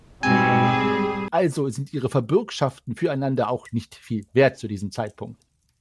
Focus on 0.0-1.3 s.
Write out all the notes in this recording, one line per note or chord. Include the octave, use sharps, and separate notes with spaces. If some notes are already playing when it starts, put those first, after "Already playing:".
G#2 B2 G3 C4 G#5
G#4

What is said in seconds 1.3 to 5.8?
Also sind ihre Verbürgschaften füreinander auch nicht viel wert zu diesem Zeitpunkt.